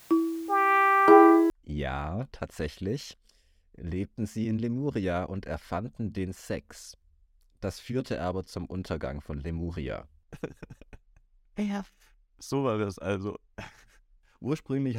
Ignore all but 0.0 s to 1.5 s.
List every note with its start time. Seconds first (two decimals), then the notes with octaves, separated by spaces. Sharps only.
0.11 E4
0.50 G4
1.08 E4 G#4 G5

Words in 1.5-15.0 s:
ja, tatsächlich, lebten sie in Lemuria und erfanden den Sex. Das führte aber zum Untergang von Lemuria. ja. So war das also. Ursprünglich